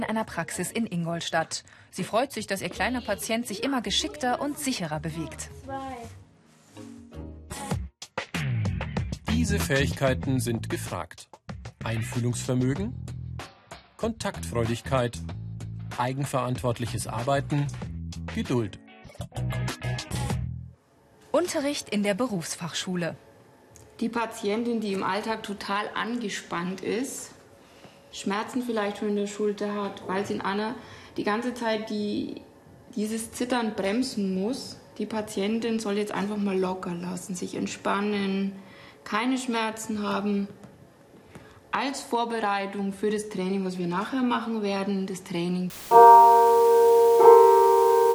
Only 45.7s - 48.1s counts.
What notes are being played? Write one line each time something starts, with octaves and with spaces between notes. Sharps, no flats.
A#3 G4 A5
G4 A4 A#4 C6